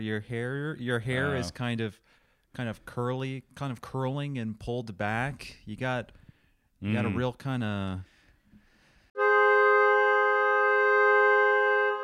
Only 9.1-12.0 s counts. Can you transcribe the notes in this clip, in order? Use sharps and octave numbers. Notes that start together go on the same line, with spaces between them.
G#4 C5